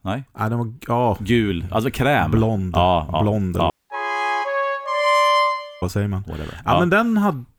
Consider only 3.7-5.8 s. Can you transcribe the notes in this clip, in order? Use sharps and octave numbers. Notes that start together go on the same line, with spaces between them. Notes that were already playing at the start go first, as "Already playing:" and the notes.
F4 G#4 C#5 G#5 B5 C6
C#5
D5 C6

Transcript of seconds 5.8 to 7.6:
vad säger man? Whatever. Ja, men den hade